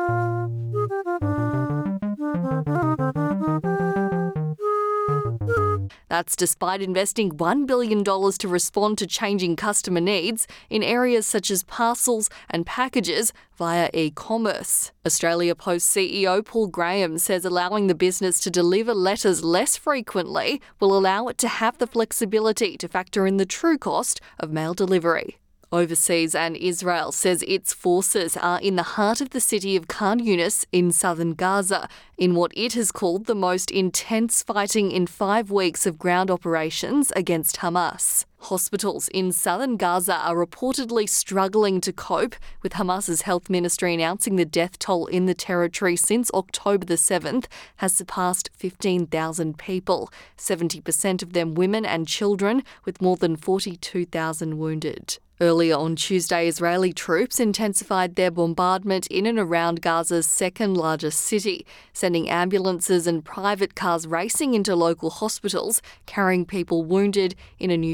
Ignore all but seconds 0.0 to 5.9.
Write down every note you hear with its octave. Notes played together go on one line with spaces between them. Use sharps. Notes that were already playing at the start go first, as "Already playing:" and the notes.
Already playing: F4
A#2
G#4
G4
F4
G#2 D4
A#2
C3
D3
G3
G#3
D4
F3
C4
D#3
D3 D4
F4
C3 D#4
D3 C4
D#3 D4
G3
D#4
D#3
F3 G4
F3
G3
F3
D#3
G#4
D3
A#2
G#2
A#4
G2 G#4